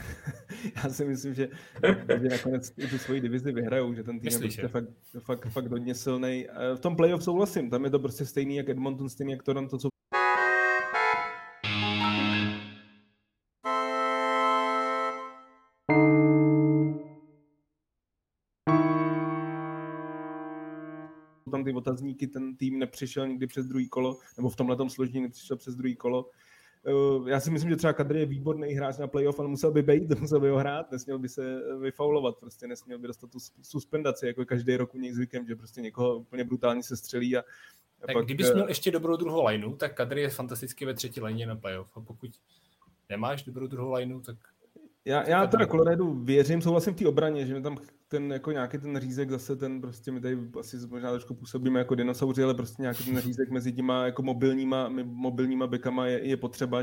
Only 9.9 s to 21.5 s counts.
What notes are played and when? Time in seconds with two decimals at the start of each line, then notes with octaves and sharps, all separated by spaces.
10.13 F#4 G#4 B4 C#5 G#5
10.36 F#4 C5 D#5
10.94 A4 B4 F5 F#5 G#5
11.64 G#2
11.82 G#4
12.00 A#5 E6
12.18 C#4
12.33 G#6
13.65 C4 A4 E5 C6
15.89 D3 D#4 C7
18.67 D#3 E4 C#6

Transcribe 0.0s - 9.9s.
já si myslím, že, že nakonec i tu svoji divizi vyhrajou, že ten tým Myslíš, je prostě fakt, fakt, fakt hodně silný. V tom playoff souhlasím, tam je to prostě stejný jak Edmonton, stejný jak Toronto, jsou